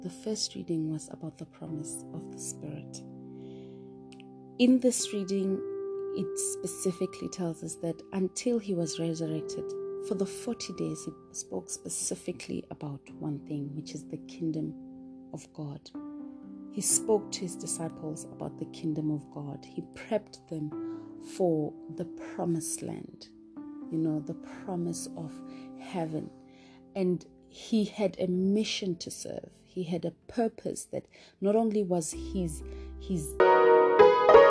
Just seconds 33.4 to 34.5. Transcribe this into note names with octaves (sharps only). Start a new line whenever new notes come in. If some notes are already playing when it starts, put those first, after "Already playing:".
Already playing: F#4 A#4 B4 C#5 D#5
G#4 B4
D#5
A#4 C#5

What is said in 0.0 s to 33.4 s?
the first reading was about the promise of the Spirit. In this reading, it specifically tells us that until he was resurrected, for the 40 days, he spoke specifically about one thing, which is the kingdom of God. He spoke to his disciples about the kingdom of God. He prepped them for the promised land, you know, the promise of heaven. And he had a mission to serve. He had a purpose that not only was his his